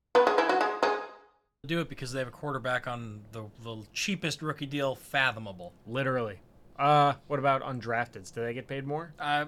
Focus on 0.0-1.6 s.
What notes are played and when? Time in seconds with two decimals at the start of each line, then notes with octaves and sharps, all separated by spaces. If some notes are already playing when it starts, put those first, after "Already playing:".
0.15 B3 B4
0.27 G#3 G#4
0.38 E3 E4
0.49 F#3 F#4
0.61 G#3 G#4
0.83 G#3 G#4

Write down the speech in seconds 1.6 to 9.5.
do it because they have a quarterback on the, the cheapest rookie deal fathomable. Literally. Uh, what about undrafteds? Do they get paid more? Uh,